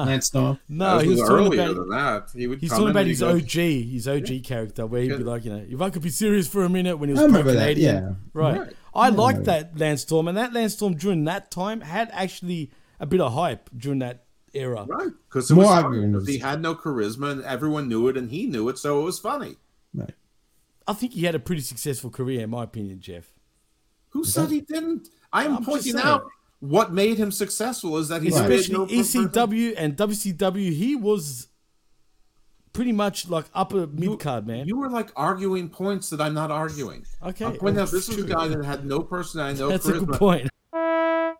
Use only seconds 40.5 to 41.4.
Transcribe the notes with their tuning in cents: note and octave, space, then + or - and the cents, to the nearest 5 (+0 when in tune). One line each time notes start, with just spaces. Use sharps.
E4 -10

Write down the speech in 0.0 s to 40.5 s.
Lance Storm. No, That he was was talking earlier about. than that. He would He's talking about his go- OG, his OG character, where he'd be like, you know, if I could be serious for a minute when he was I remember pro that, Canadian, yeah. right? Right. I liked that Lance Storm, and that Lance Storm during that time had actually a bit of hype during that era. Right, because More was funny, argument 'cause he had no charisma, and everyone knew it, and he knew it, so it was funny. Right. I think he had a pretty successful career, in my opinion, Jeff. Who said he didn't? I am I'm pointing out what made him successful is that he made Especially no ECW and WCW, he was pretty much like upper mid card, man. You were like arguing points that I'm not arguing. Okay, I'm pointing out that's this is a guy that had no personality, no That's a good charisma, point.